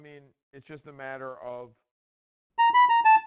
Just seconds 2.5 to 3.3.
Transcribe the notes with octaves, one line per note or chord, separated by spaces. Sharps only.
A#5
B5
A#5
A5